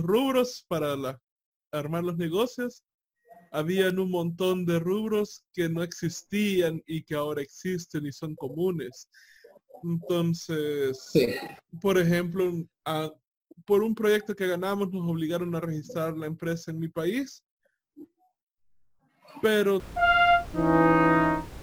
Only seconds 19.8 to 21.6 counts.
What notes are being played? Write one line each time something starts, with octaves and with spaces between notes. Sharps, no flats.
F5
E3 C#4 D#4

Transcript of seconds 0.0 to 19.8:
rubros para la, armar los negocios, habían un montón de rubros que no existían y que ahora existen y son comunes. Entonces, por ejemplo, por un proyecto que ganamos nos obligaron a registrar la empresa en mi país, pero